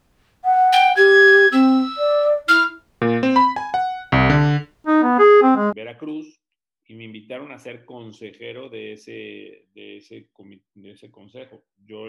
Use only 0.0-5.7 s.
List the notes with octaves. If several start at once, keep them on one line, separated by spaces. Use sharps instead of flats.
F#5
G5
G4 G#6
C4 E6
D5
E4 F6
A#2
C4
B5
G#5
F#5
C2
D3
D#4
B3
G#4
C4
G#3